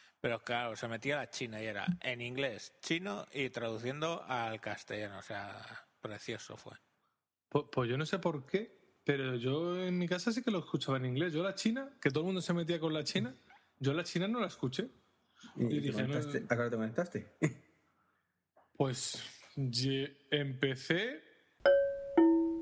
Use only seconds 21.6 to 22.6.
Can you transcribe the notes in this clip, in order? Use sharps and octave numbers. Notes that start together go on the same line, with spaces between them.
C#5
E4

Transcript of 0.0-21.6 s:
Pero claro, se metía la China y era en inglés, chino y traduciendo al castellano. O sea, precioso fue. Pues, pues yo no sé por qué, pero yo en mi casa sí que lo escuchaba en inglés. Yo la China, que todo el mundo se metía con la China, yo la China no la escuché. ¿Y, Y te dije, no- conectaste? ¿A qué hora te conectaste? Pues empecé